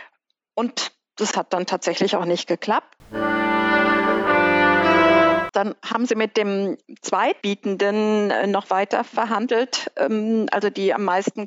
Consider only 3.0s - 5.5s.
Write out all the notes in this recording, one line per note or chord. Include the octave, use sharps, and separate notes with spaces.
A2 G3 D4
G2 F3 D4
E4